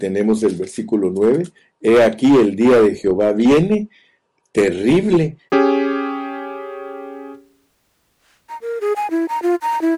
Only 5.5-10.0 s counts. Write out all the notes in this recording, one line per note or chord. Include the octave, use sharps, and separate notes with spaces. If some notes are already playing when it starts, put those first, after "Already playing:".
C#4 G4 G#4
A#5
A#4
G#4
G#5
E4
A#5
F4
A#5
E4